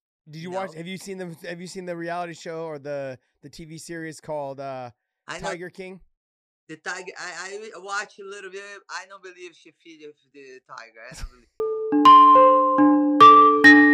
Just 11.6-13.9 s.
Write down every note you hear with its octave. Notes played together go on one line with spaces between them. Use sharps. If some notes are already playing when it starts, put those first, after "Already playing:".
Already playing: A4
D4
C6
C5
D4
A4 D6
D4 A#6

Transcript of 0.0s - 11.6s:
Did you no. watch? Have you seen the Have you seen the reality show or the the TV series called uh, Tiger King? The tiger. I, I watch a little bit. I don't believe she feed the tiger. I don't believe.